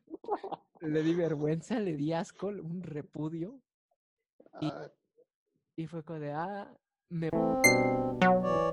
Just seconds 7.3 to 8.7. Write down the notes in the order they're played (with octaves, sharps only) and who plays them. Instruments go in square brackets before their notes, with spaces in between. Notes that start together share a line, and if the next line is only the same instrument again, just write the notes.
[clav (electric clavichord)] E3 A3 [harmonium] C4
[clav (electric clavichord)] B2 G3 D4 [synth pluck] C7
[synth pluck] F#3
[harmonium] E3 C#5 D5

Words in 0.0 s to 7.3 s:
le di vergüenza, le di asco, un repudio. Y, fue como de, ah, me